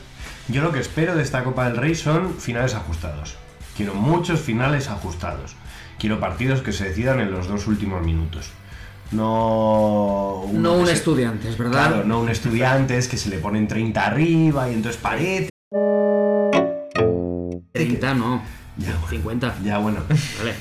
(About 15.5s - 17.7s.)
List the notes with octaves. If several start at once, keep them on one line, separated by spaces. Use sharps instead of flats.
G#3 D5
C#4 E4 F#4
F2 A2 D#5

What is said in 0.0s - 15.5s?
Yo lo que espero de esta Copa del Rey son finales ajustados. Quiero muchos finales ajustados. Quiero partidos que se decidan en los dos últimos minutos. No. uno No un se- estudiante, es verdad. Claro, no un estudiante es que se le ponen 30 arriba y entonces parece.